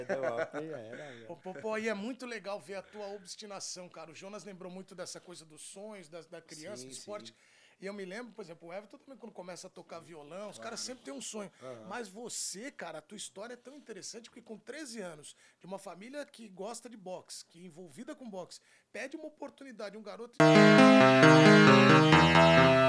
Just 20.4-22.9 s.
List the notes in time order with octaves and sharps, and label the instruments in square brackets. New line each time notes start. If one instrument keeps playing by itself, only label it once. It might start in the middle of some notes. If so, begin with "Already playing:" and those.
Already playing: [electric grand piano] D#3 [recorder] E5
[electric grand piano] G#3
C4
C3
D#3
G#3
[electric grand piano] C3 [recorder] C#5
[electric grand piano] D#3
[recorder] D#5
[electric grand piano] E2
[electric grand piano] E2 [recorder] E5
[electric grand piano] C3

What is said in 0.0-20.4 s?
É, deu up, era, Ô, Popó, e é muito legal ver a tua obstinação, cara. O Jonas lembrou muito dessa coisa dos sonhos, da, da criança, Sim, do esporte. sim. E eu me lembro, por exemplo, o Everton também, quando começa a tocar violão, os caras sempre têm um sonho. Mas você, cara, a tua história é tão interessante porque com 13 anos, de uma família que gosta de boxe, que é envolvida com boxe, pede uma oportunidade, um garoto